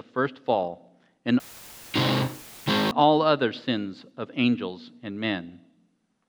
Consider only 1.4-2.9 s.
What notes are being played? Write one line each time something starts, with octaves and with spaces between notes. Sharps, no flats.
C3 D#3 G#3 C4 D#4
D#3 G#3 C4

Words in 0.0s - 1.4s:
the first fall and